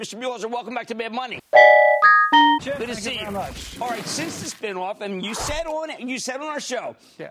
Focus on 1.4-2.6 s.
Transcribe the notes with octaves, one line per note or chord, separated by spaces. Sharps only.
D5 D#5 F#5 G#5 B6
D#6 G#6 A#6
D4 A#5 A#6 G7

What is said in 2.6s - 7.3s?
Jim, Good to see you very much. All right, since the spinoff, and you said on you said on our show, Yeah.